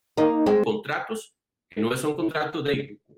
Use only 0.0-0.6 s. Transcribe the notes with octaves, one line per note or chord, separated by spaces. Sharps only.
A#3 D#4
G#3 C4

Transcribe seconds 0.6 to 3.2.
contratos, que no son contratos de,